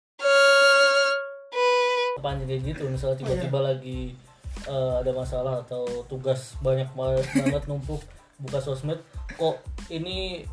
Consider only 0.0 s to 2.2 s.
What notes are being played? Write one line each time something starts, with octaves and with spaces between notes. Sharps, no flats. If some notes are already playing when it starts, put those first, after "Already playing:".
C#5 F6
B4